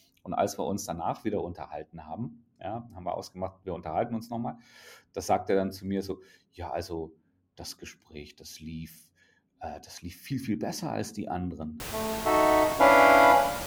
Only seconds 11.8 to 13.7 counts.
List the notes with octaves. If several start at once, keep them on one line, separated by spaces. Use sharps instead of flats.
A3
D#4 F#4 A4 E5
C#4 D4 E4 B4 F5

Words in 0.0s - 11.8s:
Und als wir uns danach wieder unterhalten haben, ja, haben wir ausgemacht, wir unterhalten uns nochmal. Das sagte er dann zu mir so, ja, also das Gespräch, das lief, äh, das lief viel, viel besser als die anderen.